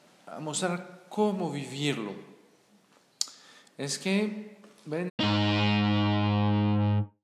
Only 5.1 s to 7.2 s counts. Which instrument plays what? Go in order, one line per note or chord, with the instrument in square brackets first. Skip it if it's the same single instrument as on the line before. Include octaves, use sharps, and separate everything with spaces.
[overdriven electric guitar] G#2 D#4